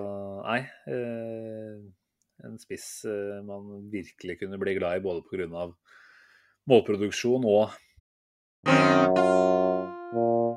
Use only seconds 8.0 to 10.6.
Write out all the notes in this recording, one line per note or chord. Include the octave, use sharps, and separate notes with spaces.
F#2 D#3 C4 C#4
F4
A#2